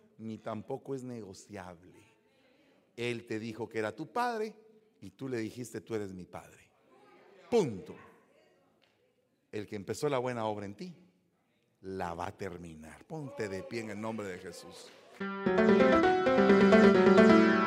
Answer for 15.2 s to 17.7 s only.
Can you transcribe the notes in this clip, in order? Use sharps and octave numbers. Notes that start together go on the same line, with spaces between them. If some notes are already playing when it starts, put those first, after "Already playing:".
Already playing: G3
F#3
A3
G3
C4
E4
F#4
C4
G3
G3
G3
A3
G3
F#3
G3
A3
E4